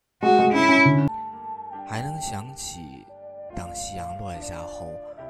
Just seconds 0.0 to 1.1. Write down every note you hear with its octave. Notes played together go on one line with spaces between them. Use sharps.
G#3 F#4
G#3
C#4 E4
C#4
D3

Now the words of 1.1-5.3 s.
还能想起当夕阳落下后，